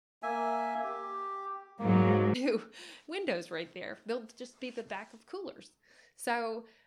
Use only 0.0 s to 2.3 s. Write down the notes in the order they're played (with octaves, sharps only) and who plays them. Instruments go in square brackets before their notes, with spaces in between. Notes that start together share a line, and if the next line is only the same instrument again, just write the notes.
[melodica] A#3 E5 G#5
G4
[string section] G#2 F#3 [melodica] A#3